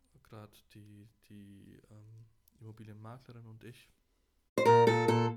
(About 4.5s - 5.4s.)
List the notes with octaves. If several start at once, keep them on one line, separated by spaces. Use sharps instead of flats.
C5
A#2 A#4
A#2 A4
A#2 A4